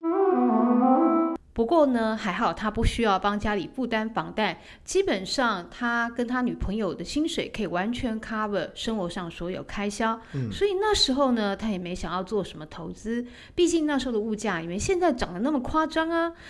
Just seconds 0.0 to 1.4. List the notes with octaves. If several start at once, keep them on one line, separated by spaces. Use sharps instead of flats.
E4
G4
F#4
B3
A3
B3
C4
E4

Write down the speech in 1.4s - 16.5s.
不过呢，还好他不需要帮家里负担房贷，基本上他跟他女朋友的薪水可以完全 cover 生活上所有开销。嗯，所以那时候呢，他也没想要做什么投资，毕竟那时候的物价也没现在涨得那么夸张啊。